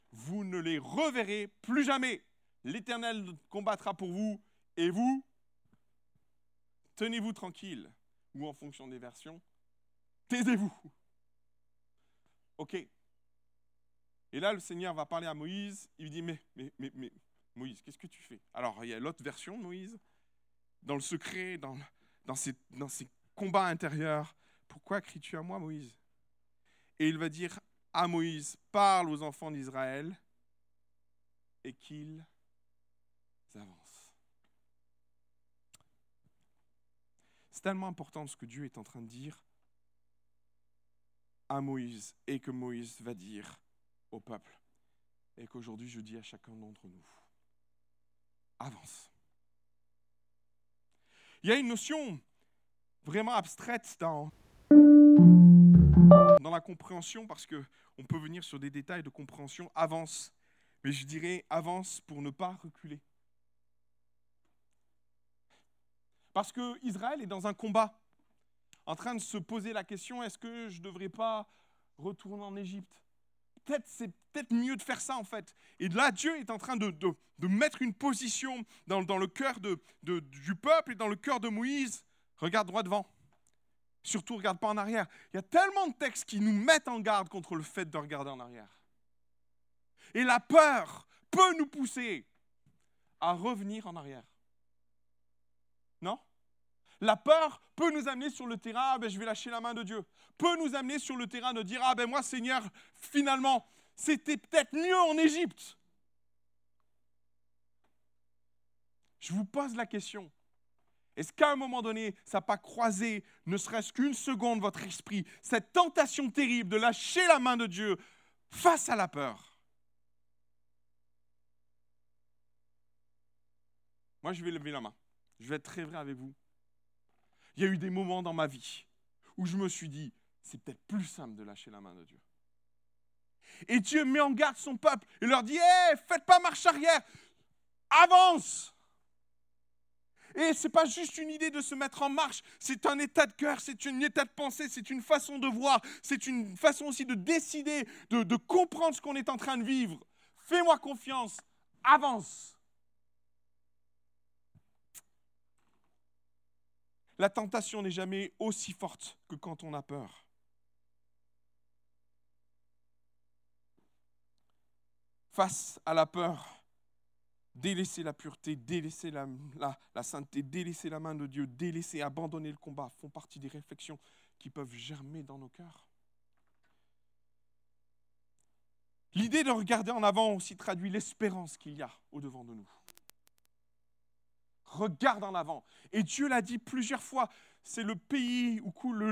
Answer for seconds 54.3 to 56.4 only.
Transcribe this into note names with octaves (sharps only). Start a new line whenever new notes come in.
D4
F3
D2
F3
D5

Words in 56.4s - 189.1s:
la compréhension parce qu'on peut venir sur des détails de compréhension, avance, mais je dirais avance pour ne pas reculer. Parce que Israël est dans un combat, en train de se poser la question, est-ce que je ne devrais pas retourner en Égypte? Peut-être c'est peut-être mieux de faire ça en fait. Et là, Dieu est en train de, de, mettre une position dans, dans le cœur de, du peuple et dans le cœur de Moïse. Regarde droit devant. Surtout, regarde pas en arrière. Il y a tellement de textes qui nous mettent en garde contre le fait de regarder en arrière. Et la peur peut nous pousser à revenir en arrière. La peur peut nous amener sur le terrain, ah ben, je vais lâcher la main de Dieu. Peut nous amener sur le terrain de dire, ah ben moi Seigneur, finalement, c'était peut-être mieux en Égypte. Je vous pose la question. Est-ce qu'à un moment donné, ça n'a pas croisé, ne serait-ce qu'une seconde, votre esprit, cette tentation terrible de lâcher la main de Dieu face à la peur? Moi, je vais lever la main. Je vais être très vrai avec vous. Il y a eu des moments dans ma vie où je me suis dit, c'est peut-être plus simple de lâcher la main de Dieu. Et Dieu met en garde son peuple et leur dit, hé, faites pas marche arrière, avance. Et ce n'est pas juste une idée de se mettre en marche, c'est un état de cœur, c'est un état de pensée, c'est une façon de voir, c'est une façon aussi de décider, de, de comprendre ce qu'on est en train de vivre. Fais-moi confiance, avance. La tentation n'est jamais aussi forte que quand on a peur. Face à la peur, délaisser la pureté, délaisser la, la, sainteté, délaisser la main de Dieu, délaisser, abandonner le combat, font partie des réflexions qui peuvent germer dans nos cœurs. L'idée de regarder en avant aussi traduit l'espérance qu'il y a au-devant de nous. Regarde en avant. Et Dieu l'a dit plusieurs fois, c'est le pays où coule le